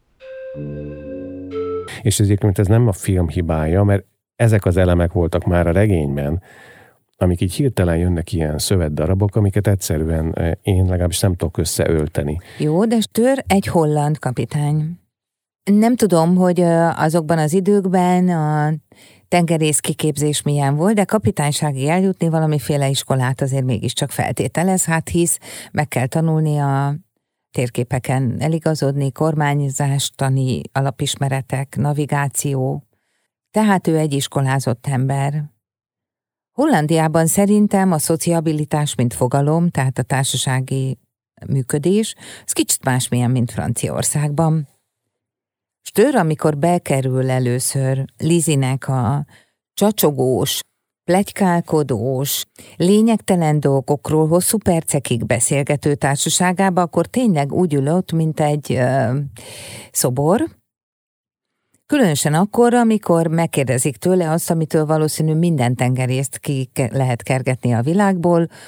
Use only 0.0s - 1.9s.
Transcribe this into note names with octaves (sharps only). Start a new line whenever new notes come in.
C5
D2
F#2
A4